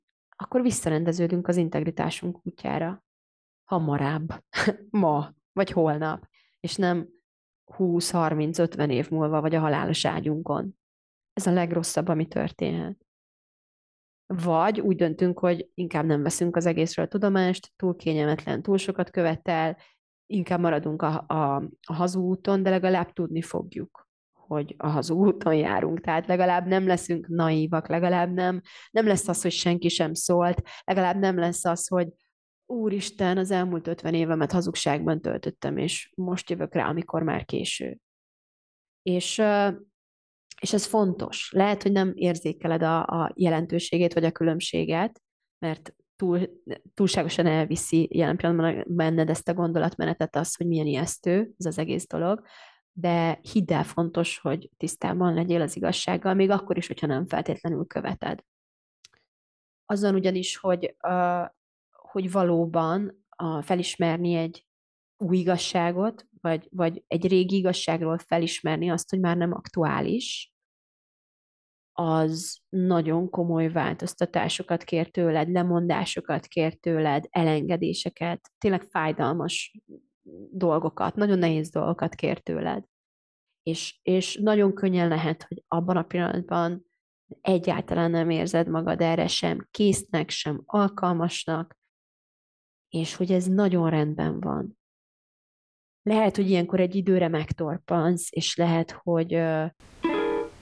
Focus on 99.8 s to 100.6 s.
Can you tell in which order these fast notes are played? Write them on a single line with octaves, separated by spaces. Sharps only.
E4 D4 G#4 A#4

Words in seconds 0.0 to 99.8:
akkor visszarendeződünk az integritásunk útjára. Hamarabb, ma, vagy holnap, és nem 20-30-50 év múlva, vagy a halálos ágyunkon. Ez a legrosszabb, ami történhet. Vagy úgy döntünk, hogy inkább nem veszünk az egészről tudomást, túl kényelmetlen, túl sokat követel, inkább maradunk a, a, a hazúton, de legalább tudni fogjuk, hogy a hazúton járunk. Tehát legalább nem leszünk naívak, legalább nem, nem lesz az, hogy senki sem szólt, legalább nem lesz az, hogy Úristen, az elmúlt ötven évemet hazugságban töltöttem, és most jövök rá, amikor már késő. És és ez fontos. Lehet, hogy nem érzékeled a, a jelentőségét vagy a különbséget, mert túl, túlságosan elviszi jelen pillanatban benned ezt a gondolatmenetet az, hogy milyen ijesztő ez az egész dolog, de hidd el fontos, hogy tisztában legyél az igazsággal, még akkor is, hogyha nem feltétlenül követed. Azon ugyanis, hogy, uh, hogy valóban uh, felismerni egy új igazságot, vagy, vagy egy régi igazságról felismerni azt, hogy már nem aktuális, az nagyon komoly változtatásokat kér tőled, lemondásokat kér tőled, elengedéseket, tényleg fájdalmas dolgokat, nagyon nehéz dolgokat kér tőled. És, és nagyon könnyen lehet, hogy abban a pillanatban egyáltalán nem érzed magad erre sem késznek, sem alkalmasnak, és hogy ez nagyon rendben van. Lehet, hogy ilyenkor egy időre megtorpansz, és lehet, hogy